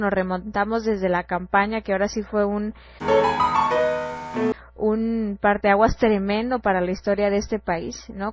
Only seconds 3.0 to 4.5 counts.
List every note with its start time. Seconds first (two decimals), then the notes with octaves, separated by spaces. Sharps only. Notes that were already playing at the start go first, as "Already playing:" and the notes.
Already playing: E2 D#3 G#3
3.08 A4 C#5
3.24 G#5 B5
3.40 B5 D#6
3.55 A5 C#6
3.71 B4 D#5
4.34 B2 A3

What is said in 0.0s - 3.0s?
Nos remontamos desde la campaña que ahora sí fue un